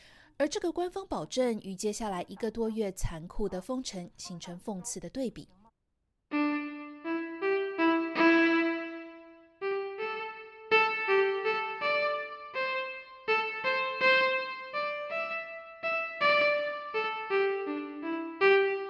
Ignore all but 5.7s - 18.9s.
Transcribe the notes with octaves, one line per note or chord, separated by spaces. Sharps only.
D4
E4
G4
E4
E4
G4
A4
A4
G4
A4
D5
C5
A4
C5
C5
D5
E5
E5
D5
A4
G4
D4
E4
G4